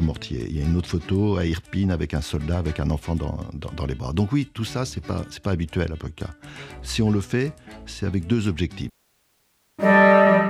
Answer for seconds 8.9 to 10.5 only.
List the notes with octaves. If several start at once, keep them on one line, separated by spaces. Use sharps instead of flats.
G3 A4 D5 D#5